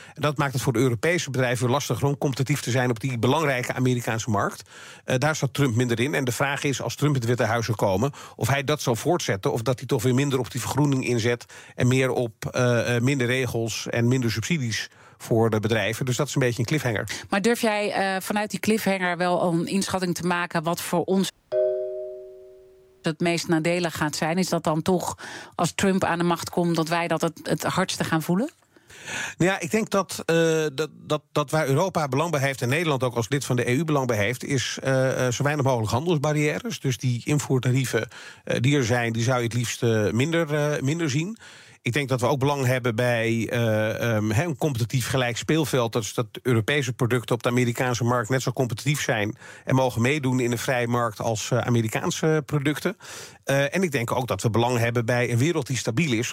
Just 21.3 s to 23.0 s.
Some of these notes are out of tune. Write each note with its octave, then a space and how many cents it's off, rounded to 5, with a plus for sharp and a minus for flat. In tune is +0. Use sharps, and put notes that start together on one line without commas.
F#4 +35 C5 -15 D#5 -15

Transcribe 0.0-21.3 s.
En dat maakt het voor de Europese bedrijven lastiger om competitief te zijn op die belangrijke Amerikaanse markt. daar staat Trump minder in. En de vraag is, als Trump in het Witte Huis zou komen, of hij dat zal voortzetten, of dat hij toch weer minder op die vergroening inzet en meer op minder regels en minder subsidies voor de bedrijven. Dus dat is een beetje een cliffhanger. Maar durf jij uh, vanuit die cliffhanger wel een inschatting te maken wat voor ons